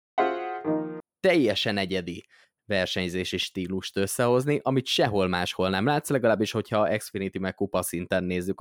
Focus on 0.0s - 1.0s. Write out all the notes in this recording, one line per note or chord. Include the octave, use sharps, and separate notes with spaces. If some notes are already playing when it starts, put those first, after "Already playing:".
F4 F#4 G#4 C5 E5 F#5
D#3 F3 A#3 D#4